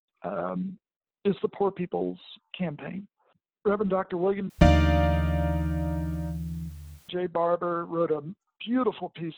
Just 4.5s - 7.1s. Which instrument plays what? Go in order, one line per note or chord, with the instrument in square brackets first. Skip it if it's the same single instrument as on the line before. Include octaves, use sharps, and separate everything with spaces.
[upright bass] D#2 D3 [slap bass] E3 A3 D4 [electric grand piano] D#4 D5 F5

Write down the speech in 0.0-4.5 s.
um, is the Poor People's Campaign. Reverend Dr. William